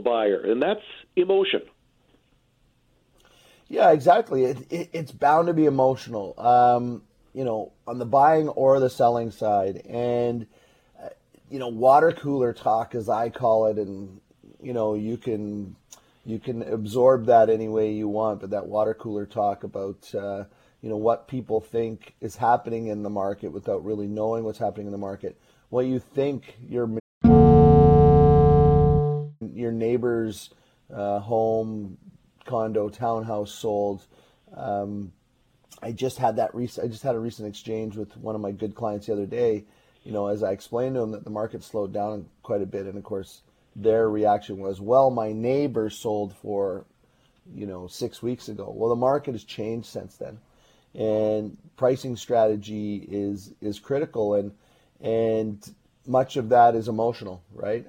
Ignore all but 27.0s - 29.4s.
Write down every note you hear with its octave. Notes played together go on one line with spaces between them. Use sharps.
D1 F2 D3 A#3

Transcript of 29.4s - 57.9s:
your neighbor's uh, home, condo, townhouse sold. Um, I just had that. I just had a recent exchange with one of my good clients the other day. You know, as I explained to them that the market slowed down quite a bit, and of course, their reaction was, "Well, my neighbor sold for, you know, six weeks ago." Well, the market has changed since then, and pricing strategy is is critical, and and much of that is emotional, right?